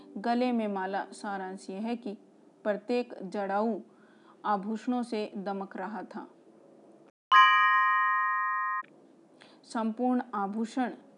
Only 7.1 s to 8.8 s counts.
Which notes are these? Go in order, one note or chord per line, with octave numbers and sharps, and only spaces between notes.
C6 D#6 G#6 A#6 D7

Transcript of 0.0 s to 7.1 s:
गले में माला, सारांश यह है कि प्रत्येक जड़ाऊ आभूषणों से दमक रहा था।